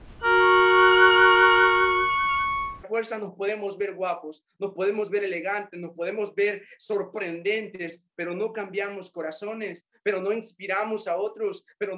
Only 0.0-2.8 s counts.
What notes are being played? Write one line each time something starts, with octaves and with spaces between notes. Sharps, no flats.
F#4 A#4 C#6 F#6